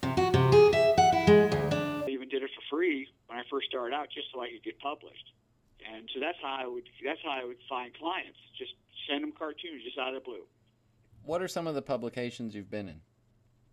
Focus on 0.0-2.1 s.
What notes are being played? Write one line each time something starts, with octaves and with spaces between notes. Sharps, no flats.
C3
F#4
C3
G#4
E5
F#5
E4
G#3
D2
D4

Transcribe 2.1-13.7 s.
even did it for free when I first started out, just so I could get published. And so that's how I would that's how I would find clients. Just send them cartoons just out of the blue. What are some of the publications you've been in?